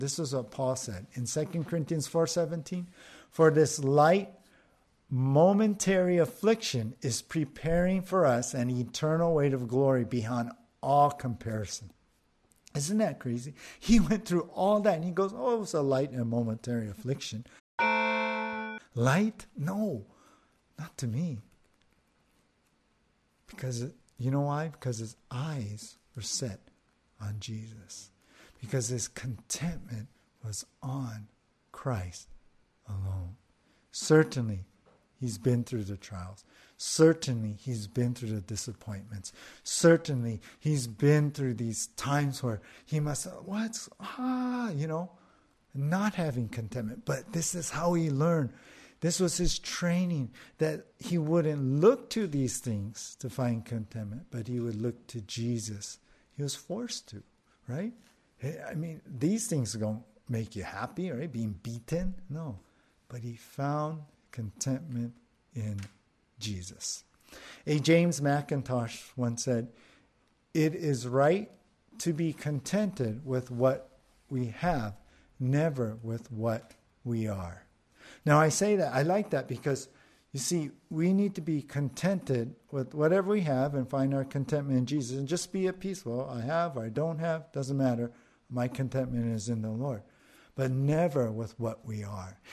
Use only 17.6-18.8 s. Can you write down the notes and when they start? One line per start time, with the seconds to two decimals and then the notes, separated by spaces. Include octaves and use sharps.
17.79 A3 C5 A#5 F#6 D7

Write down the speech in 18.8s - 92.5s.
Light? No, not to me. Because, you know why? Because his eyes were set on Jesus. Because his contentment was on Christ alone. Certainly, he's been through the trials. Certainly, he's been through the disappointments. Certainly, he's been through these times where he must, what's, ah, you know, not having contentment. But this is how he learned. This was his training that he wouldn't look to these things to find contentment, but he would look to Jesus. He was forced to, right? I mean, these things don't make you happy, right? Being beaten, no. But he found contentment in Jesus. A James Mackintosh once said, It is right to be contented with what we have, never with what we are. Now, I say that, I like that because, you see, we need to be contented with whatever we have and find our contentment in Jesus and just be at peace. Well, I have or I don't have, doesn't matter. My contentment is in the Lord but never with what we are.